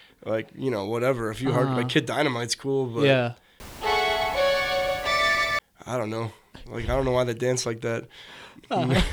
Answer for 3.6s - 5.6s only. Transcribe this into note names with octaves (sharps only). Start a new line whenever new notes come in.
G#4 A4 E5 F#5 C#6
C#5 D5 F#5 C#6
D5 E5 D6 A6 B6 C#7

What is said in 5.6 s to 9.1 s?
I don't know. Like I don't know why they dance like that. Uh-huh.